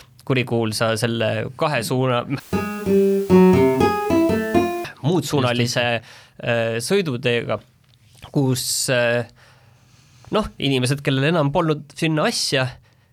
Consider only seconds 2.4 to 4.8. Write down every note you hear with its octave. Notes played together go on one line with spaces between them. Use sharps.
G#3
G3
F#3
C3
G#4
E4
A3
F4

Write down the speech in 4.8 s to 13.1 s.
muudsuunalise äh, sõiduteega, kus äh, noh, inimesed, kellel enam polnud sinna asja,